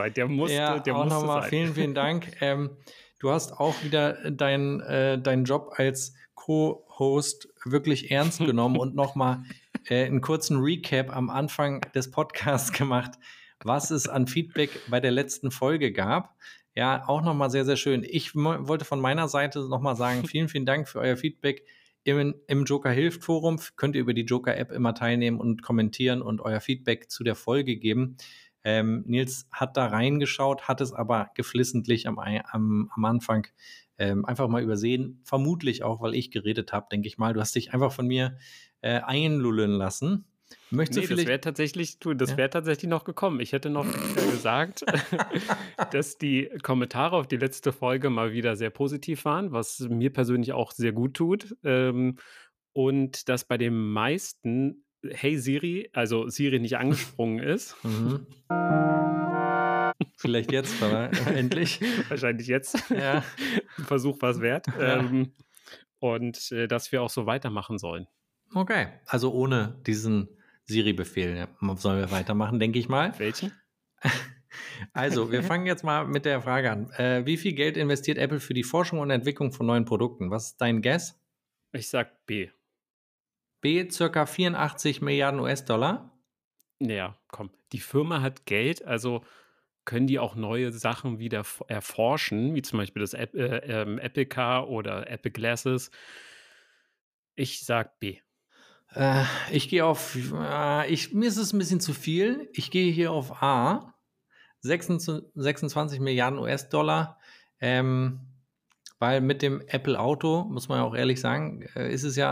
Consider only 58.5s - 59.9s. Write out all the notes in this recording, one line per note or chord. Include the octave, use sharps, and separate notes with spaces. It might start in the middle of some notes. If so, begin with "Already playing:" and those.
Already playing: F3 D#4 A#4 F5
D#3
F4 A#4 D5 F#5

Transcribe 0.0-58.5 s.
Der musste, ja, der auch noch mal Vielen, vielen Dank. Ähm, Du hast auch wieder deinen äh, deinen Job als Co-Host wirklich ernst genommen und nochmal äh, einen kurzen Recap am Anfang des Podcasts gemacht, was es an Feedback bei der letzten Folge gab. Ja, auch nochmal sehr, sehr schön. Ich wollte von meiner Seite nochmal sagen, vielen, vielen Dank für euer Feedback. Im, Im Joker Hilft Forum könnt ihr über die Joker App immer teilnehmen und kommentieren und euer Feedback zu der Folge geben. Ähm, Nils hat da reingeschaut, hat es aber geflissentlich am, am, am Anfang ähm, einfach mal übersehen. Vermutlich auch, weil ich geredet habe, denke ich mal. Du hast dich einfach von mir äh, einlullen lassen. Möchtest nee, du das wäre tatsächlich, du, das ja? wäre tatsächlich noch gekommen. Ich hätte noch gesagt, dass die Kommentare auf die letzte Folge mal wieder sehr positiv waren, was mir persönlich auch sehr gut tut. Ähm, und dass bei den meisten Hey Siri, also Siri nicht angesprungen ist. Mhm.